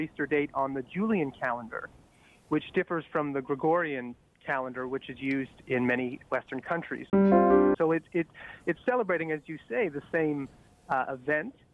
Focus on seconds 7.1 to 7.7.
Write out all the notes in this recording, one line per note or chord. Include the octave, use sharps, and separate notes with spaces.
G3
C4 F4
D4 G4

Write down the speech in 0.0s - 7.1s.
Easter date on the Julian calendar, which differs from the Gregorian calendar, which is used in many Western countries.